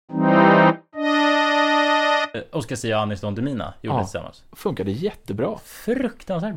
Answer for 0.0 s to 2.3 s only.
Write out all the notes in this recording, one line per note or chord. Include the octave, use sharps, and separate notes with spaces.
E3 G3 C4 D#4
D4 D#5